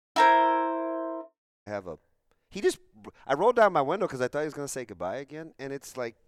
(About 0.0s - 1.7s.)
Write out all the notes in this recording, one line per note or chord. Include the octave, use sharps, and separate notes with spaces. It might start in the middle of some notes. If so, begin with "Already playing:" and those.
E4 A#4 C5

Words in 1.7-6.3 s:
have a. He just. I rolled down my window because I thought he was going to say goodbye again, and it's like